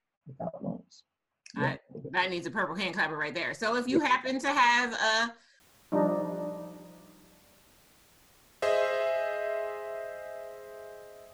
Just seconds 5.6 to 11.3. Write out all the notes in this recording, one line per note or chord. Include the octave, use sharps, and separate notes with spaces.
F3 G3 D4 D#4
G#4 C5 D#5 E5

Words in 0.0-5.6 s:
Without loans. Yeah. that needs a purple hand clapper right there. So if you happen to have a